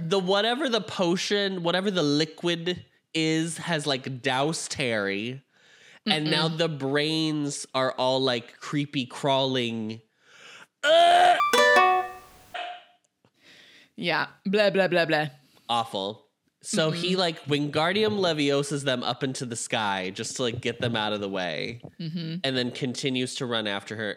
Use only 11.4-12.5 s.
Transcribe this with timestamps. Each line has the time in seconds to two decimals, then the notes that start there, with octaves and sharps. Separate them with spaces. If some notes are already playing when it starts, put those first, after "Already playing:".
Already playing: D6
11.53 B4 D5
11.76 F#4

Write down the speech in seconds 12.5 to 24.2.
Yeah. Blah blah blah blah. awful. So he like Wingardium Leviosas them up into the sky just to like get them out of the way, mm-hmm. and then continues to run after her.